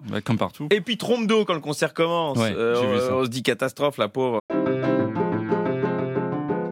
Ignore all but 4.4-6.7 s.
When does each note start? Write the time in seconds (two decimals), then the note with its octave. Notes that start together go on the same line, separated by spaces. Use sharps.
4.50 D#3 G3 C4 E4
4.66 C3
4.82 D#3 G3 C4 E4
4.99 A2
5.15 F3 G#3
5.32 A2
5.49 F3 G#3
5.65 C3
5.82 F3 G#3 C4
5.98 C3
6.15 F3 G#3 C4
6.32 D3
6.48 F3 G#3 B3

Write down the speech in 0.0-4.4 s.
Bah, comme partout Et puis trompe d'eau quand le concert commence. Ouais, Euh, on, on se dit catastrophe la pauvre.